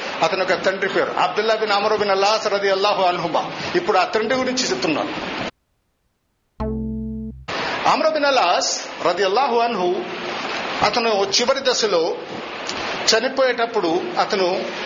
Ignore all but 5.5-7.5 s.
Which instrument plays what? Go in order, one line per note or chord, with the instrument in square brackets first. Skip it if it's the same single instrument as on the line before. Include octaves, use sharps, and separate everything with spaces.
[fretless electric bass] C2 [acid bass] A3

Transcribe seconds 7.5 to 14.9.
అమరు బిన్ అలాస్ రది అల్లాహు అన్హు అతను చివరి దశలో చనిపోయేటప్పుడు అతను